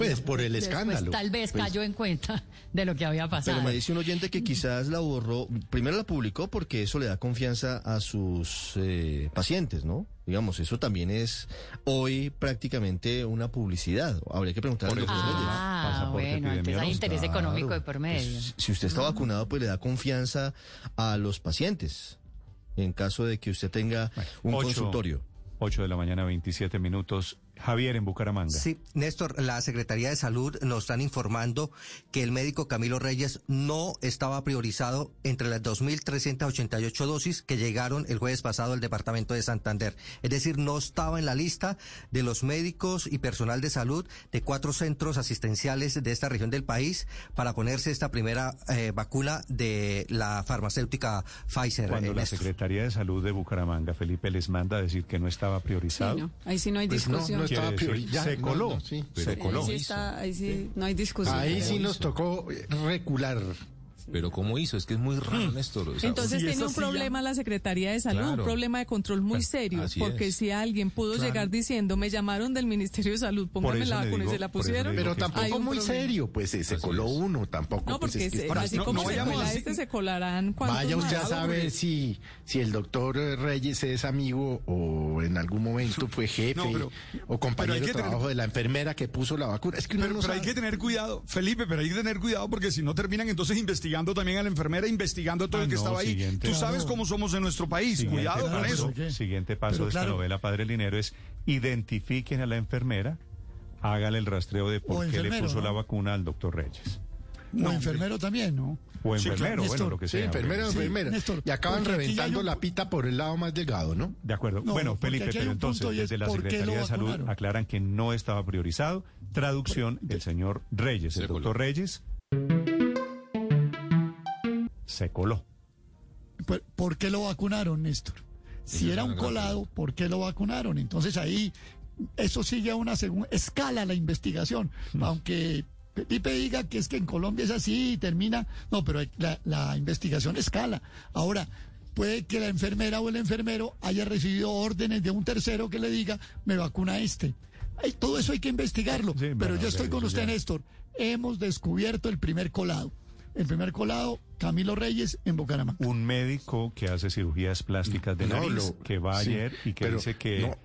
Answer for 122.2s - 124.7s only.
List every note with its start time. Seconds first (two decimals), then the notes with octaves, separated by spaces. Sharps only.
122.32 C#3
122.50 E3
122.67 E4
122.80 B3
122.96 C5
123.34 A3
123.50 D3
123.73 E4
123.91 E3
124.26 G5
124.44 A#3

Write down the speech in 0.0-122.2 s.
Pues por el escándalo. tal vez pues. cayó en cuenta de lo que había pasado. Pero me dice un oyente que quizás la borró, primero la publicó porque eso le da confianza a sus eh, pacientes, ¿no? Digamos, eso también es hoy prácticamente una publicidad. Habría que preguntarle a Ah, bueno, entonces hay interés económico de por medio. Pues, si usted está vacunado, pues le da confianza a los pacientes en caso de que usted tenga un consultorio. 8 de la mañana, 27 minutos. Javier en Bucaramanga. Sí, Néstor, la Secretaría de Salud nos están informando que el médico Camilo Reyes no estaba priorizado entre las 2.388 dosis que llegaron el jueves pasado al departamento de Santander. Es decir, no estaba en la lista de los médicos y personal de salud de cuatro centros asistenciales de esta región del país para ponerse esta primera eh, vacuna de la farmacéutica Pfizer. Cuando eh, la Secretaría de Salud de Bucaramanga, Felipe, les manda a decir que no estaba priorizado. Ahí sí no hay pues discusión se coló. Se coló. Ahí sí, no hay discusión. Ahí sí nos tocó recular. Pero ¿cómo hizo? Es que es muy raro, hmm. Néstor. Entonces tiene un problema la Secretaría de Salud, un problema de control muy serio, porque si alguien pudo llegar diciendo, me llamaron del Ministerio de Salud, póngame la vacuna y se la pusieron. Pero tampoco muy serio, pues se coló uno, tampoco. No, pues, porque así como se cola este, se colarán cuando Vaya usted a saber si, si el doctor Reyes es amigo o en algún momento fue jefe o compañero de trabajo de la enfermera que puso la vacuna. Es que pero, hay que tener cuidado, Felipe, pero hay que tener cuidado porque si no terminan entonces investigando investigando también a la enfermera, investigando todo el ah, que estaba ahí. Tú sabes cómo somos en nuestro país, cuidado con eso. Siguiente paso de esta novela Padre Linero es identifiquen a la enfermera, hágale el rastreo de por qué le puso la vacuna al doctor Reyes. o enfermero también, ¿no? O enfermero, bueno, lo que sea. Sí, enfermero o enfermera. y acaban reventando la pita por el lado más delgado, ¿no? De acuerdo. bueno, Felipe, pero entonces desde la Secretaría de Salud aclaran que no estaba priorizado. Traducción, el señor Reyes, el doctor Reyes,